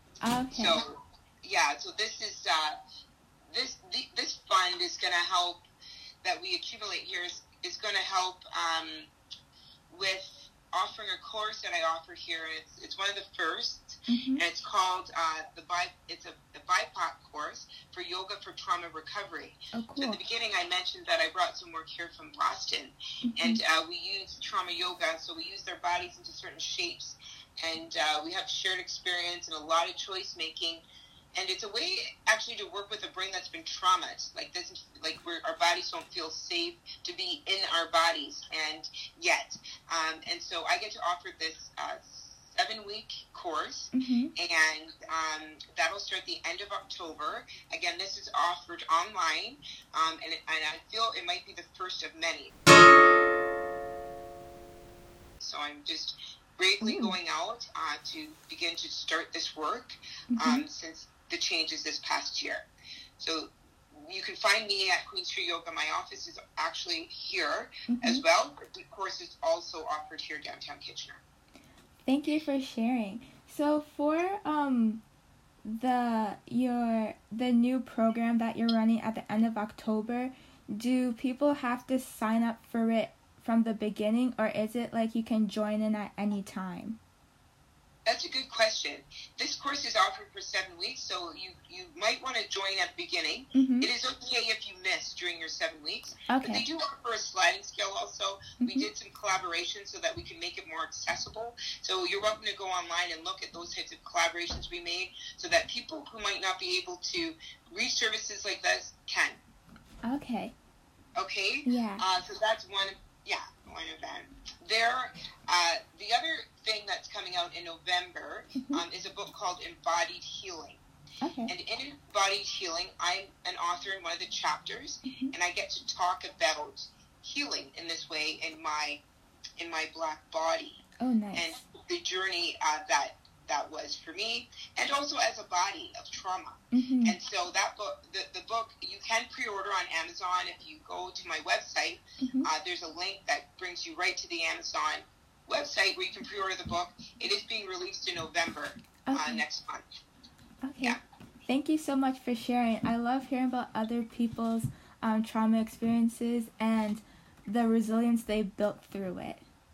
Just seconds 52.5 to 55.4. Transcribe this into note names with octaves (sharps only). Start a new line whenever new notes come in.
F4 A4 C#5 D#5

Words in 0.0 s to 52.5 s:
Okay. So yeah, so this is uh, this the, this fund is going to help that we accumulate here is, is going to help um, with offering a course that I offer here. It's it's one of the first, Mhm. and it's called uh, the Bi. It's a the BIPOC course for yoga for trauma recovery. Oh, So cool. at the beginning, I mentioned that I brought some work here from Boston, Mhm. and uh, we use trauma yoga. So we use their bodies into certain shapes, and uh, we have shared experience and a lot of choice making. And it's a way actually to work with a brain that's been traumatized, like doesn't like where our bodies don't feel safe to be in our bodies, and yet, um, and so I get to offer this uh, seven week course Mhm. and um, that'll start the end of October. Again, this is offered online, um, and, and I feel it might be the first of many.